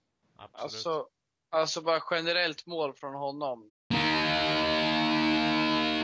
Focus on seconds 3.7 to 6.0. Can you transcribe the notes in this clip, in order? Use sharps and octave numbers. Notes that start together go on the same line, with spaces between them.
A#3 D#4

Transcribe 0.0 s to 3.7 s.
Absolut. Alltså, alltså bara generellt mål från honom.